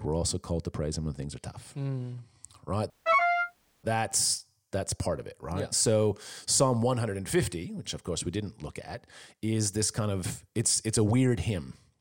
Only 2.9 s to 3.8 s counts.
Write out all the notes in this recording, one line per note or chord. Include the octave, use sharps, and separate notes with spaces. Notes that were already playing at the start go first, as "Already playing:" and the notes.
E5
C#6
F5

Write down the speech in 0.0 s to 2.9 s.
We're also called to praise Him when things are tough. Mm. Right?